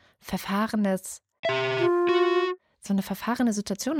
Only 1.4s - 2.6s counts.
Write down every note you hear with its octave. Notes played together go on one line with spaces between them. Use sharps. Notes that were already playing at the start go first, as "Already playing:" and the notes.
G4 E5
F4
F#4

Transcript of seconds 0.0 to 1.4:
verfahrenes,